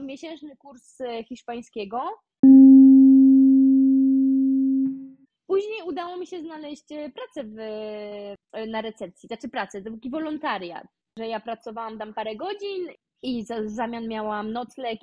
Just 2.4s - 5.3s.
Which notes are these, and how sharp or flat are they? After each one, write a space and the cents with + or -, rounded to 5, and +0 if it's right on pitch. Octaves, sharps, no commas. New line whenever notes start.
C4 +35